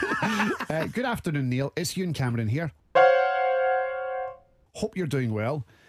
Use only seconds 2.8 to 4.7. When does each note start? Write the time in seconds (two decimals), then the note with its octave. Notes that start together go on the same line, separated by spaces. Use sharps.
2.95 C5 C#5 F5 F#5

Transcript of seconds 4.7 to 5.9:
Hope you're doing well.